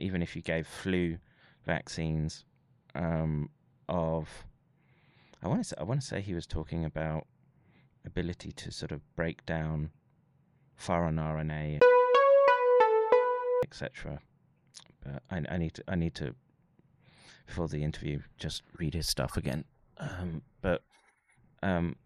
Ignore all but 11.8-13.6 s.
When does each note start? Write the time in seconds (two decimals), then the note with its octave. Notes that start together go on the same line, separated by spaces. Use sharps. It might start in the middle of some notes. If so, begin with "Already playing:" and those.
11.81 B4
12.14 C#5
12.48 B4
12.80 A4
13.12 B4